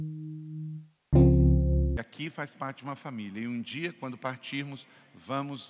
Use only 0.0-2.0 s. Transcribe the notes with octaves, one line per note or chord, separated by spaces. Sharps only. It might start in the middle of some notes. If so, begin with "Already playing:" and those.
Already playing: D#3
C#2 C#3 F3 C4